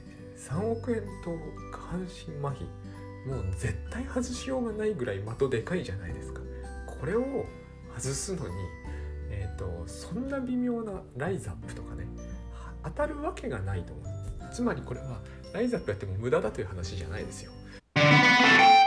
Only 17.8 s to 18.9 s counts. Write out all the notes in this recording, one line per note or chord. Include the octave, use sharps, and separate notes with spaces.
D3
B3
B4 F#5
B3 A4
G5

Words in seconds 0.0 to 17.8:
3億円と 下半身麻痺もう絶対外しようがないぐらい的でかいじゃないですか。これを外すのに、えーとそんな微妙なライズアップとかね当たるわけがないと思う。つまりこれはライズアップやっても無駄だという話じゃないですよ、